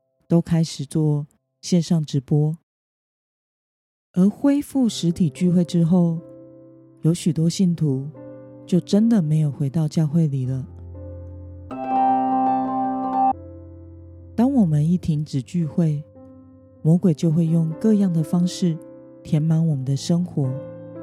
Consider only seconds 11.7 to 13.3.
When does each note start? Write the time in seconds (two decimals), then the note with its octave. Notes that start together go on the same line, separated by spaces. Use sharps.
11.71 C3 E5
11.84 G5
11.90 G3 C4
11.96 A#5
12.08 C3
12.28 G3 C4
12.46 C3 A5
12.64 G3 C4
12.84 C3
13.02 G3 C4
13.13 A5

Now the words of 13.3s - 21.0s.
当我们一停止聚会，魔鬼就会用各样的方式填满我们的生活，